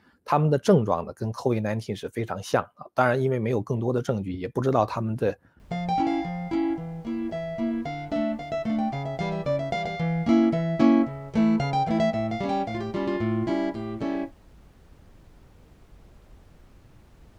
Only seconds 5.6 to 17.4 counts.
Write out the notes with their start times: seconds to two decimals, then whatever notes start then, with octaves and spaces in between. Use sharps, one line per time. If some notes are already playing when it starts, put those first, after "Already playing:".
5.71 F3 F5
5.89 G5
5.98 C#4 E4
6.07 F5
6.25 F3
6.51 C#4 E4
6.78 E3
7.05 A#3 E4
7.31 E3 E5
7.58 A#3 E4
7.85 D3 F5
8.12 A3 D4 E5
8.39 D3 F5
8.52 E5
8.65 A3 D4 F5
8.79 G5
8.92 C#3 F5
9.05 E5
9.19 E3 G3 F5
9.32 E5
9.46 C#3 D5
9.59 E5
9.72 E3 G3 F5
9.86 F5
9.99 E3
10.26 A#3 C#4 E4
10.52 E3 E5
10.79 A#3 C#4 E4
11.07 C#3
11.34 E3 A3 E4
11.60 C#3 F5
11.73 G5
11.86 E3 A3 E4 F5
12.00 E5
12.13 A2 E5
12.31 F5
12.41 G3 C#4
12.49 G5
12.67 A2 F5
12.75 F4
12.81 G4
12.94 G3 C#4 F4
13.07 F4
13.20 A2
13.47 G3 C#4 E4
13.74 A2 G4
14.01 G3 C#4 E4 A4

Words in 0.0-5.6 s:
他们的症状呢，跟 COVID-19 是非常像啊。当然，因为没有更多的证据，也不知道他们的